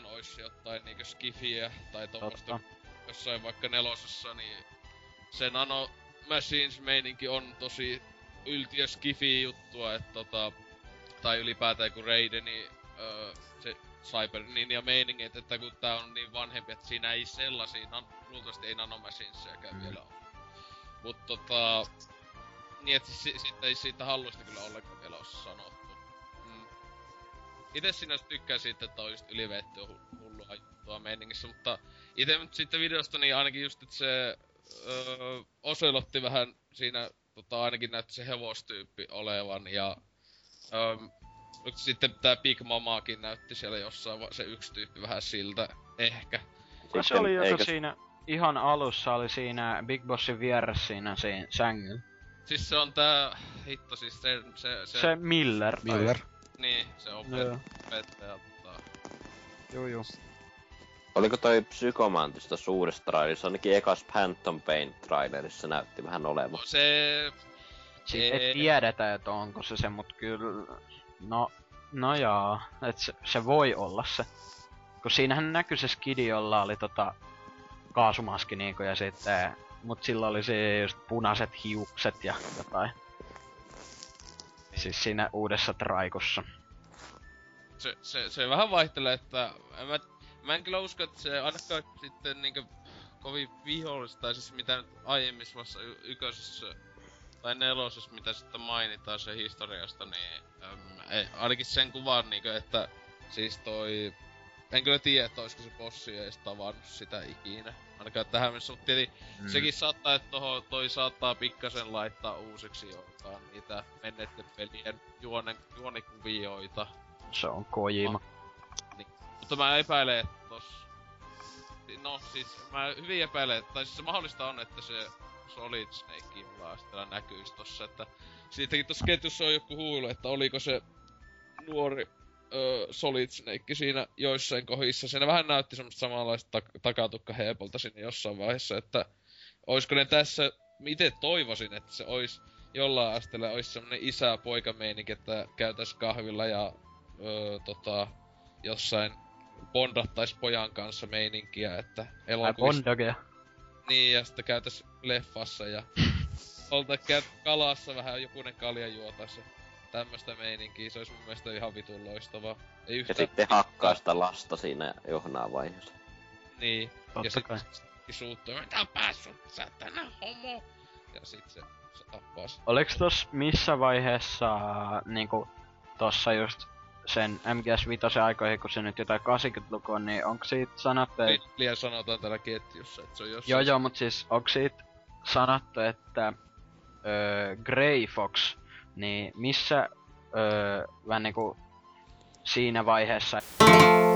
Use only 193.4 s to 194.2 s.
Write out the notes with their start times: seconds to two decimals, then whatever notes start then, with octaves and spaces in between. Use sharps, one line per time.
193.60 A3
193.67 F3
193.73 A3
193.80 F3